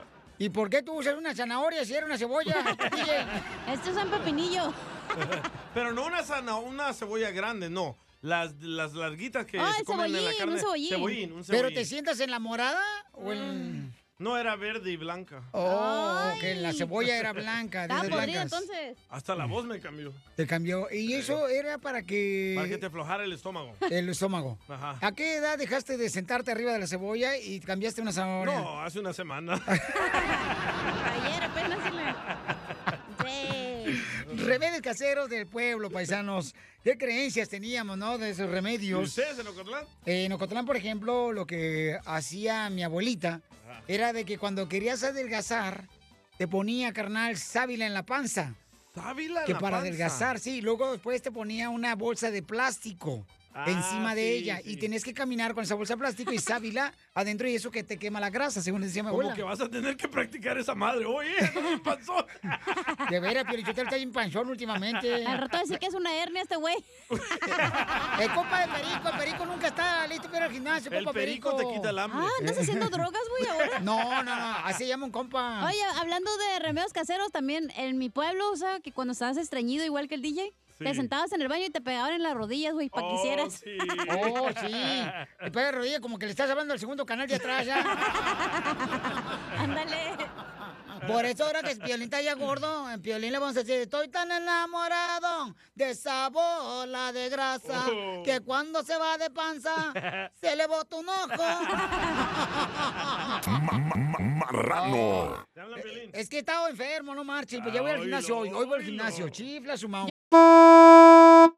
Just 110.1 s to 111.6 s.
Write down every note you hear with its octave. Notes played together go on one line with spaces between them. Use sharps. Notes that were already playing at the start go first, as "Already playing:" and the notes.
E4